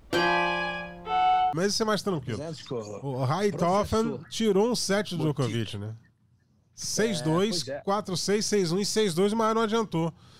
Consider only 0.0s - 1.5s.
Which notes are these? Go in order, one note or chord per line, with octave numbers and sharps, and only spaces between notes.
F3 D5 G5 G#5 B5
A4 F#5